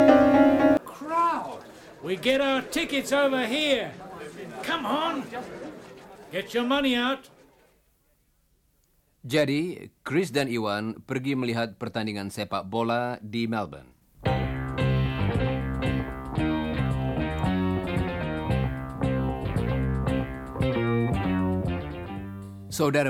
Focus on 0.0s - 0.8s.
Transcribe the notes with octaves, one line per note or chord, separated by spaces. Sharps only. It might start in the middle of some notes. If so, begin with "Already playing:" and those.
Already playing: C#4 D#4 F4
C4 D4
C#4 D#4
C#4 D#4